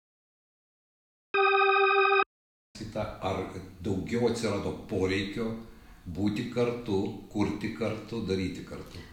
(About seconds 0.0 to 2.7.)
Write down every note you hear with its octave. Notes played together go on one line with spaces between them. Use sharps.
G4 D#6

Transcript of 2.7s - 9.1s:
kitą, ar daugiau atsirado poreikio būti kartu, kurti kartu, daryti kartu?